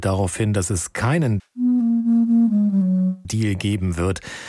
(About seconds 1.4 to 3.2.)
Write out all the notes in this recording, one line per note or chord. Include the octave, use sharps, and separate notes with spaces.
B3
A#3
A#3
A#3
G#3
G3
F#3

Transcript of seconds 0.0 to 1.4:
darauf hin, dass es keinen